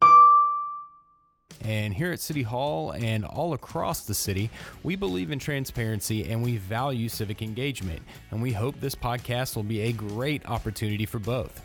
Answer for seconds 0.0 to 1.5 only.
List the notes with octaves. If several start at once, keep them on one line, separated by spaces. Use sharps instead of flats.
D6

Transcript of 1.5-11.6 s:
And here at City Hall and all across the city, we believe in transparency and we value civic engagement. And we hope this podcast will be a great opportunity for both.